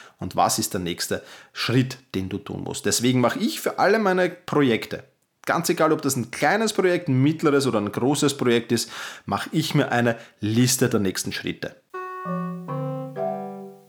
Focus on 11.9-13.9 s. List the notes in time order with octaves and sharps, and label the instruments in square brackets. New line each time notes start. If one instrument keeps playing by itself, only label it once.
[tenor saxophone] F#4
[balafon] F3 C#5
[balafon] D3 C#6 [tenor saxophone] C4
[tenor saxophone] G3 [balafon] B4 E5 F#5